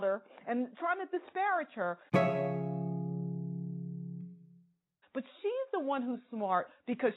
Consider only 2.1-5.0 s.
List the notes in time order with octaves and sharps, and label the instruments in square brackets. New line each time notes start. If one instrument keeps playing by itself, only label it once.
[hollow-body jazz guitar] C#3 F3 G#4 C#5 E5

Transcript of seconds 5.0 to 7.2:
but she's the one who's smart because